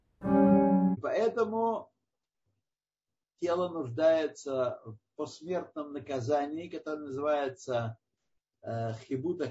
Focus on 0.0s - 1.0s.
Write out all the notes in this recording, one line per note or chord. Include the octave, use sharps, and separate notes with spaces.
G3 C#4
F#3